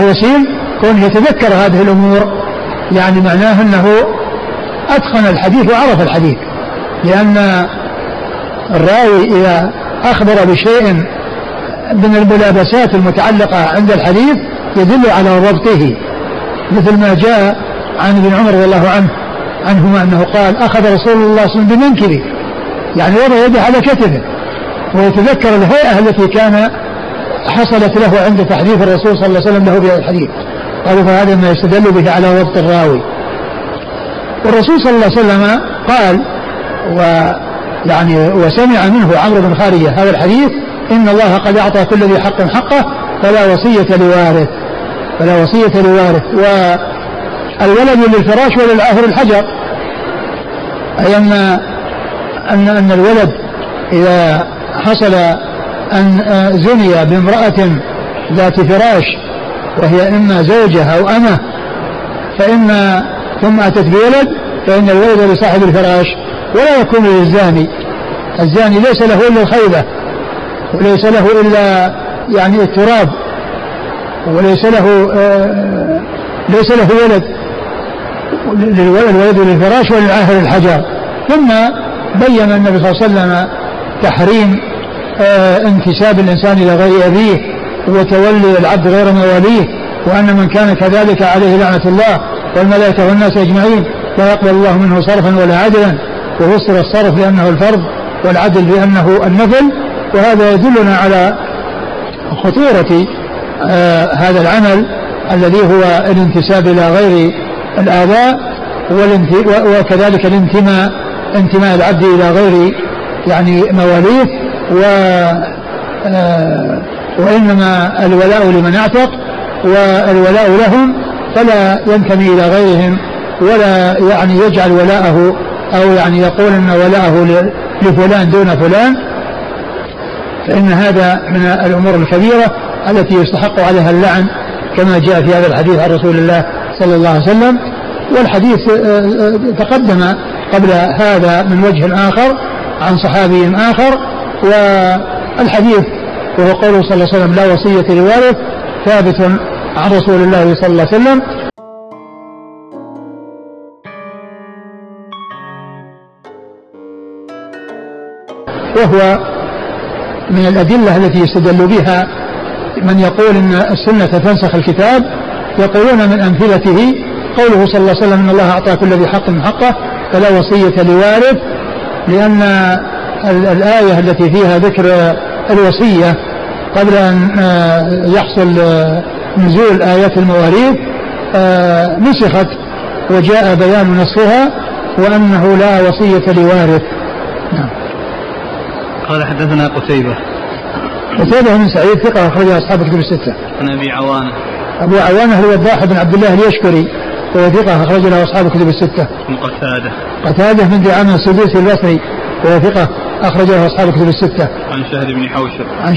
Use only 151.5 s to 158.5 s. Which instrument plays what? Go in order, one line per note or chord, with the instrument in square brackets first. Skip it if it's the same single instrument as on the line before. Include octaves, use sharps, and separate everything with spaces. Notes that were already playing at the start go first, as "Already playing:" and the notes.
[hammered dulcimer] A3
D#3 E5 C6 D6
A#2 C#4 D#4
D4 A#4 B4
[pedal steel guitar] G3 G#3 D5 D#5
C#6
C#3 F#3 C#5 D#5
[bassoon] G#2 [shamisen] C4 A4 F#5
[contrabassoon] G2 [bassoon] A#4
[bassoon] B2 [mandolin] E4
[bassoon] D#3 [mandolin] F#4
[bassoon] D3 [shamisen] G#3 A#3 E5
[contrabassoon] C2 [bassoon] A#2 [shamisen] C#5 D#5 G#5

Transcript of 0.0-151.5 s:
يسيل كونه يتذكر هذه الأمور يعني معناه أنه أتقن الحديث وعرف الحديث. لأن الراوي إذا أخبر بشيء من الملابسات المتعلقة عند الحديث يدل على ضبطه مثل ما جاء عن ابن عمر رضي الله عنه عنهما أنه قال أخذ رسول الله صلى الله عليه وسلم بمنكبه يعني وضع يده على كتفه. ويتذكر الهيئة التي كان حصلت له عند تحديث الرسول صلى الله عليه وسلم له بهذا الحديث. قالوا فهذا ما يستدل به على ضبط الراوي. والرسول صلى الله عليه وسلم قال ويعني وسمع منه عمرو بن خارجة هذا الحديث إن الله قد أعطى كل ذي حق حقه فلا وصية لوارث فلا وصية لوارث. والولد للفراش وللعاهر الحجر. أي أن أن أن الولد إذا حصل أن زني بامرأة ذات فراش وهي إما زوجة أو أمة فإن ثم أتت بولد فإن الولد لصاحب الفراش ولا يكون للزاني. الزاني ليس له إلا الخيبة وليس له إلا يعني التراب وليس له آه ليس له ولد. الولد للفراش وللعاهر الحجر. ثم بين النبي صلى الله عليه وسلم تحريم آه انتساب الإنسان إلى غير أبيه وتولي العبد غير مواليه وأن من كان كذلك عليه لعنة الله. والملائكة والناس أجمعين لا يقبل الله منه صرفا ولا عدلا وفسر الصرف لأنه الفرض والعدل بأنه النفل. وهذا يدلنا على خطورة آه هذا العمل الذي هو الانتساب إلى غير الآباء وكذلك الانتماء انتماء العبد إلى غير يعني مواليه و آه وإنما الولاء لمن اعتق والولاء لهم فلا ينتمي إلى غيرهم ولا يعني يجعل ولاءه أو يعني يقول أن ولاءه لفلان دون فلان. فإن هذا من الأمور الكبيرة التي يستحق عليها اللعن كما جاء في هذا الحديث عن رسول الله صلى الله عليه وسلم. والحديث آه، آه، تقدم قبل هذا من وجه آخر عن صحابي آخر. والحديث وهو قوله صلى الله عليه وسلم لا وصية لوارث ثابت عن رسول الله صلى الله عليه وسلم